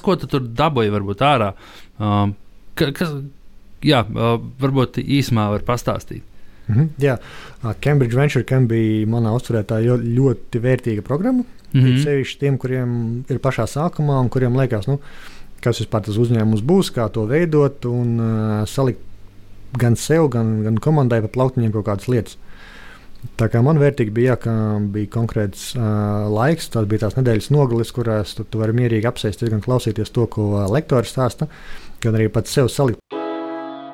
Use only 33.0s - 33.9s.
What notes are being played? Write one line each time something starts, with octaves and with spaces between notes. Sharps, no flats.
C#3 E4 G#4 B4 D5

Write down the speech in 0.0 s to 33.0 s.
ko tu tur dabūji varbūt ārā? Uh, kas, jā, uh, varbūt īsumā var pastāstīt. Mm -hmm, jā, Cambridge Venture Camp bija manā uzturētā ļoti vērtīga programma. Mm -hmm. Sevišķi tiem, kuriem ir pašā sākumā un kuriem liekas, nu, kas vispār tas uzņēmums būs, kā to veidot un uh, salikt gan sev, gan, gan komandai pa plauktiņiem kaut kādas lietas. Tā kā man vērtīgi bija, jā, ka bija konkrēts uh, laiks, tas bija tās nedēļas nogalis, kurās tu, tu vari mierīgi apsēsties, gan klausīties to, ko uh, lektori stāsta, gan arī pats sev salikt